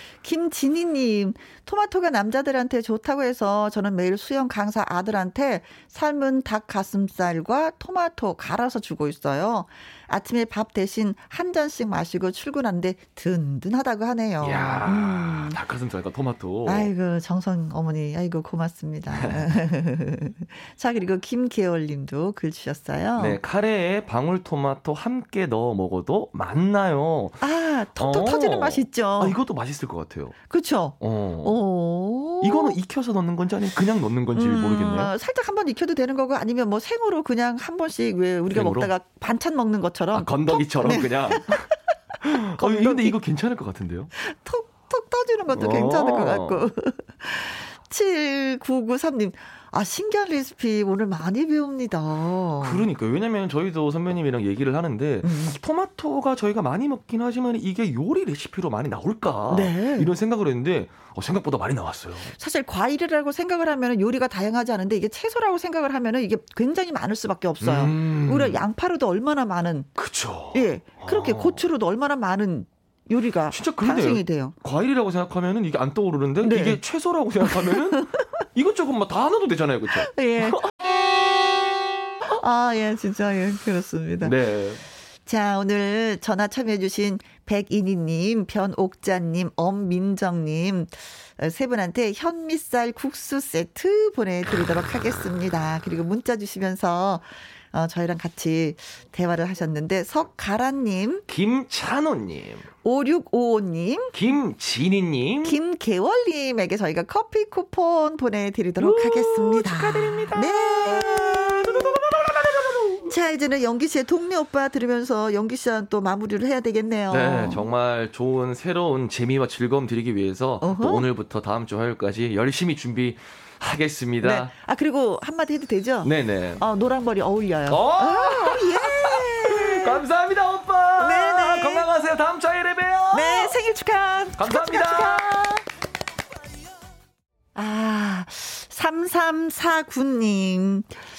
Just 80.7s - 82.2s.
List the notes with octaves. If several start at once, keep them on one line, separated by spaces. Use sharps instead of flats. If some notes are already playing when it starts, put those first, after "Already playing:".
F#4 G4